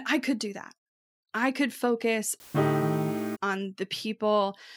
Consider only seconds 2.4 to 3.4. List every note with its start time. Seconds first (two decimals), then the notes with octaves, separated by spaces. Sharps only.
2.54 A2 D3 A3 D#4 G4
2.83 D#3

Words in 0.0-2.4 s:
I could do that. I could focus